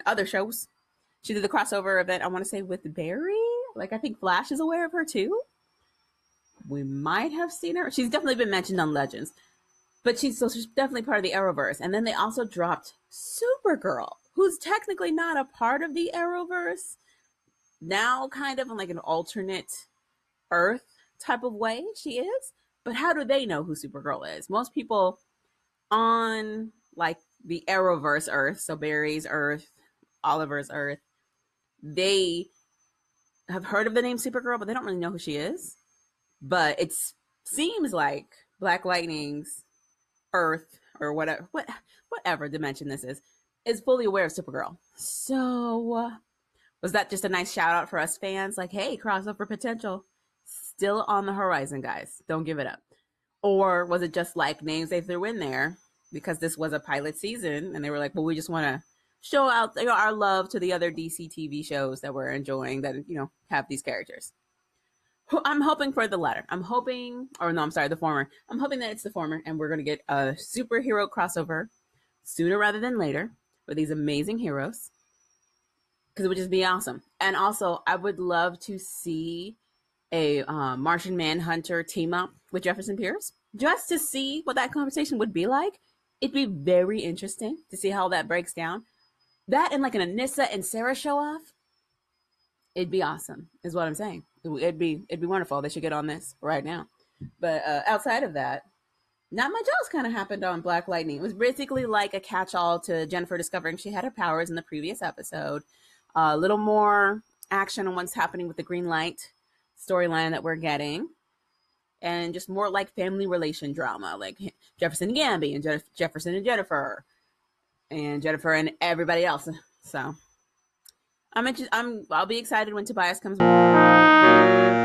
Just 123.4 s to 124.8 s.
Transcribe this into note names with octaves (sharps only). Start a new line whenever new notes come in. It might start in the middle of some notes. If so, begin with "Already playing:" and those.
Already playing: A#2 F3
D#4
A#2 F#3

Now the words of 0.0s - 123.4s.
other shows. She did the crossover event, I want to say, with Barry. Like, I think Flash is aware of her too. We might have seen her. She's definitely been mentioned on Legends. But she's so she's definitely part of the Arrowverse. And then they also dropped Supergirl, who's technically not a part of the Arrowverse. Now, kind of in like an alternate Earth type of way, she is. But how do they know who Supergirl is? Most people on like the Arrowverse Earth, so Barry's Earth, Oliver's Earth, they have heard of the name Supergirl, but they don't really know who she is. But it seems like Black Lightning's Earth or whatever, what, whatever dimension this is, is fully aware of Supergirl. So, was that just a nice shout out for us fans? Like, hey, crossover potential still on the horizon, guys. Don't give it up. Or was it just like names they threw in there because this was a pilot season and they were like, well, we just want to show out you know, our love to the other DC TV shows that we're enjoying that, you know, have these characters. I'm hoping for the latter. I'm hoping, or no, I'm sorry, the former. I'm hoping that it's the former, and we're going to get a superhero crossover sooner rather than later with these amazing heroes because it would just be awesome. And also, I would love to see a uh, Martian Manhunter team up with Jefferson Pierce just to see what that conversation would be like. It'd be very interesting to see how that breaks down. That and like an Anissa and Sarah show off, it'd be awesome, is what I'm saying. It'd be it'd be wonderful. They should get on this right now. But uh, outside of that, not much else kind of happened on Black Lightning. It was basically like a catch-all to Jennifer discovering she had her powers in the previous episode. A uh, little more action on what's happening with the Green Light storyline that we're getting, and just more like family relation drama, like Jefferson Gambi and Jeff- Jefferson and Jennifer, and Jennifer and everybody else. So I'm interested. I'm. I'll be excited when Tobias comes